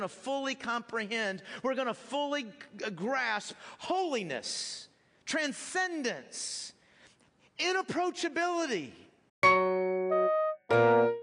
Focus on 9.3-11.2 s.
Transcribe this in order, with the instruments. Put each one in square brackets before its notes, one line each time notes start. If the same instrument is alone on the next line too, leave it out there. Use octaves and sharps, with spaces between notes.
[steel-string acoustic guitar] F#3 [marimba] C#6 [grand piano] C#7
[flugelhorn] D#5
[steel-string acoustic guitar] A#2 B3 [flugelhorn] A#3 [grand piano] A#4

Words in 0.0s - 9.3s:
to fully comprehend, we're going to fully g- grasp holiness, transcendence, inapproachability.